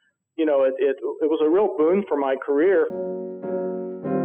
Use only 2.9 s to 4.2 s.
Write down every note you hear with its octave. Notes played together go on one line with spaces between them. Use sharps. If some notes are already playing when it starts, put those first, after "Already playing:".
Already playing: F#3 A#3 C#4
F#3 A#3 C#4
D#3 G3 C4 F4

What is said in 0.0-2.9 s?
you know, it, it it was a real boon for my career.